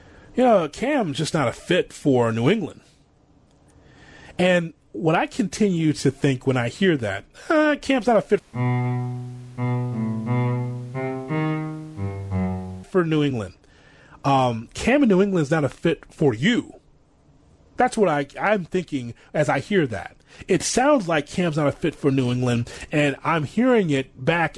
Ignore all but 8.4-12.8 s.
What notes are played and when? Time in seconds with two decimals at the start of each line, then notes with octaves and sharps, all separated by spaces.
8.55 B2
9.58 B2
9.92 A2
10.26 B2
10.95 C3
11.29 D#3
11.97 G2
12.31 F#2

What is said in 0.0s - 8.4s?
you know, Cam's just not a fit for New England. And what I continue to think when I hear that, uh, Cam's not a fit